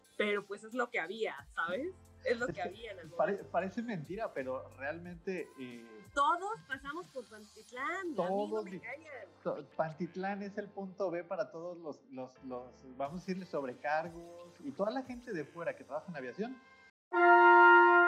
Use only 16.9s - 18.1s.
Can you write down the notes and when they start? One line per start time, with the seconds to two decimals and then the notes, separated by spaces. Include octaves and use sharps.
17.14 F4 F5 A#5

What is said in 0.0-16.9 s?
pero pues es lo que había, ¿sabes? Es lo que había en el Parece mentira, pero realmente... Eh, todos pasamos por Pantitlán, todos, Pantitlán es el punto B para todos los, los, los, vamos a decirle, sobrecargos y toda la gente de fuera que trabaja en aviación